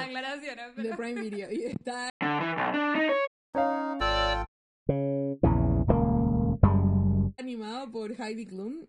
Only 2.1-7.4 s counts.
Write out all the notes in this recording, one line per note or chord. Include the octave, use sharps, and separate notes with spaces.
D3
E3
B1
D4
D#4
C#5
C#4 D#4 C#5 F5
G#1 F4 A4 D5 G5 E6
C#3
A#1 E2 C#3 E3
D#1 C#2 C#3 A#3
F#1 F#2 G3 G#3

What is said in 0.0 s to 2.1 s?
aclaraciones. De Prime Video. Y está